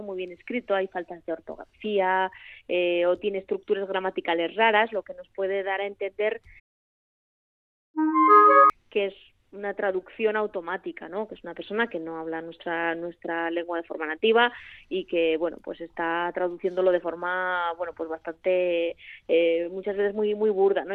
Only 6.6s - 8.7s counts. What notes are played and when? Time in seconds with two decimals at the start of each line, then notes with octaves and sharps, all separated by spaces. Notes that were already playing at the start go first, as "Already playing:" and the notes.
7.97 D#4
8.13 C6
8.28 G#4
8.49 C#5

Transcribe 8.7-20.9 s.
que es una traducción automática, ¿no? Que es una persona que no habla nuestra nuestra lengua de forma nativa y que, bueno, pues está traduciéndolo de forma, bueno, pues bastante, eh, muchas veces muy muy burda, ¿no?